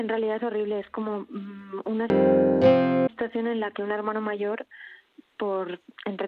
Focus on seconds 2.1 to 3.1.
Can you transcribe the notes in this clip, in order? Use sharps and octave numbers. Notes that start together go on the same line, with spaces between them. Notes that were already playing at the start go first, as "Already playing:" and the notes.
Already playing: F2 D#3 G3 C4
C3 F3 C4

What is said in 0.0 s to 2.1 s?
en realidad es horrible, es como mm, una